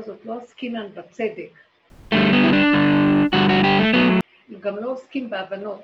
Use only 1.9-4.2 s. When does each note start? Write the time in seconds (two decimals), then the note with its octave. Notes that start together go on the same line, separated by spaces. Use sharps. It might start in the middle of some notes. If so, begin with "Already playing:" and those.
2.12 G2 D3 G3 A3
2.33 B3
2.44 E4
2.53 D4
2.73 G2 D3 G3
3.33 G2 D3 G3 F#4
3.49 F#4
3.64 G4
3.79 A3
3.94 F#3 A3 B3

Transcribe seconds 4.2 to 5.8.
גם לא עוסקים בהבנות.